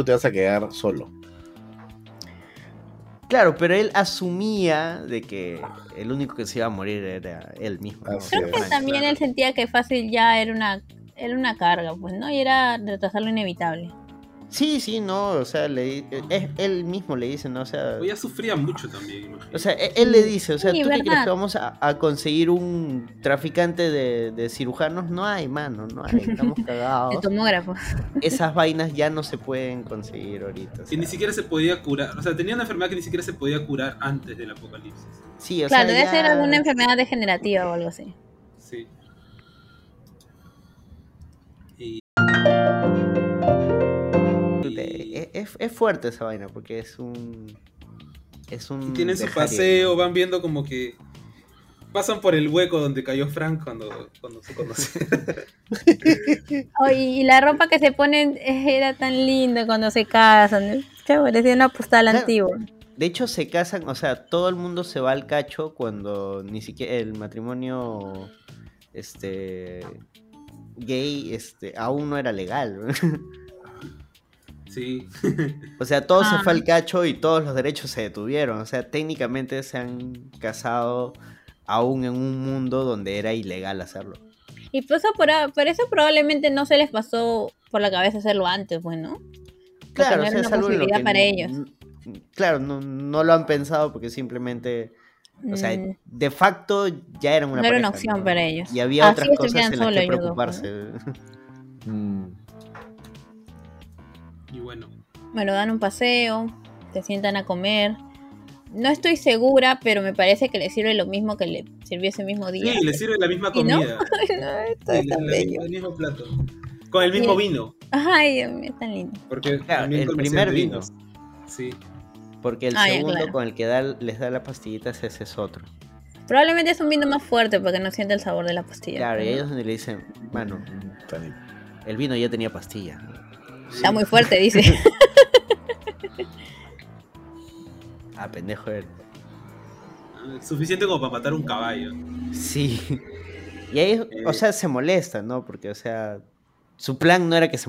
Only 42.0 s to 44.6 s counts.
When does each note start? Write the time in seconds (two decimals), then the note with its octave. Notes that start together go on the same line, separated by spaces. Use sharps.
42.17 A#2 F3 F6
42.28 A#6
42.34 G6
42.45 D5
42.50 F5
42.67 D5
42.82 G2 F3 C5
43.15 C5
43.42 F5
43.48 F2 C3 F3 D5
43.69 A#4
43.80 C5
44.13 G2 F3 C5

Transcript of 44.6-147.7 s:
Puta, Es, es- es fuerte esa vaina porque es un. Es un. y tienen su paseo, van viendo como que pasan por el hueco donde cayó Frank cuando, cuando se conocieron. Oh, y la ropa que se ponen era tan linda cuando se casan. Che, parecía una postal Claro. antigua. De hecho, se casan, o sea, todo el mundo se va al cacho cuando ni siquiera el matrimonio. Este. gay, este, aún no era legal. Sí. o sea, todo Ah. se fue al cacho y todos los derechos se detuvieron. O sea, técnicamente se han casado aún en un mundo donde era ilegal hacerlo. Y por eso, por, por eso probablemente no se les pasó por la cabeza hacerlo antes, pues, ¿no? Claro, no o era sea, una es lo posibilidad para ellos. Claro, no, no lo han pensado porque simplemente, o sea, Mm, de facto ya eran una no era una opción ¿no? para ellos. Y había Así otras cosas en las que solos ellos dos, preocuparse. Mm, Y bueno. Bueno, dan un paseo, se sientan a comer. No estoy segura, pero me parece que le sirve lo mismo que le sirvió ese mismo día. Sí, le sirve la misma ¿Y no? comida. Ay, no, esto Sí, es la- tan la- bello. el mismo plato. Con el mismo Sí. vino. Ay, Dios mío, es tan lindo. Porque Claro, el primer vino. Sí. Porque el Ah, segundo claro. con el que da- les da las pastillitas ese es otro. Probablemente es un vino más fuerte porque no siente el sabor de la pastilla. Claro, y ellos donde le dicen, mano, el vino ya tenía pastilla. Está muy fuerte, dice. Ah, pendejo él. Suficiente como para matar un caballo. Sí. Y ahí, o sea, se molesta, ¿no? Porque, o sea, su plan no era que se